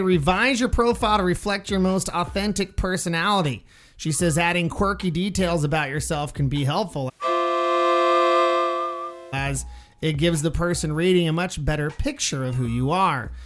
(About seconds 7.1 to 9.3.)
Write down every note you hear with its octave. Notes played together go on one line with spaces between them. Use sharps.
F4 C5 E5 D6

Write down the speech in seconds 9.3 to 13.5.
as it gives the person reading a much better picture of who you are.